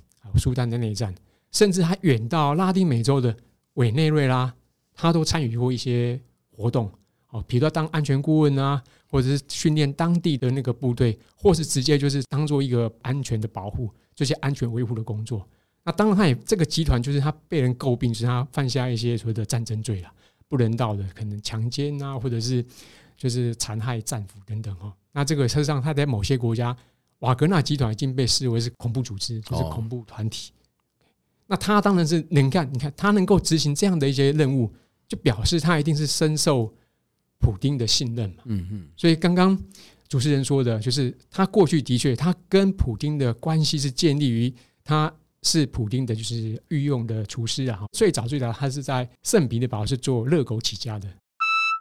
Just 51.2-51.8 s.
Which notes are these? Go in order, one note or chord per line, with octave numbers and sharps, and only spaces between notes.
E6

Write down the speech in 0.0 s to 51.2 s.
啊，苏丹的内战，甚至还远到拉丁美洲的委内瑞拉，他都参与过一些活动。哦，比如说当安全顾问啊，或者是训练当地的那个部队，或是直接就是当做一个安全的保护，这些安全维护的工作。那当然，他也这个集团就是他被人诟病，是他犯下一些所谓的战争罪了，不人道的，可能强奸啊，或者是就是残害战俘等等哈。那这个事实上，他在某些国家，瓦格纳集团已经被视为是恐怖组织，就是恐怖团体。那他当然是能干，你看他能够执行这样的一些任务，就表示他一定是深受普丁的信任嘛。嗯嗯。所以刚刚主持人说的，就是他过去的确，他跟普丁的关系是建立于他。是普丁的，就是御用的厨师啊。最早最早，他是在圣彼得堡是做热狗起家的。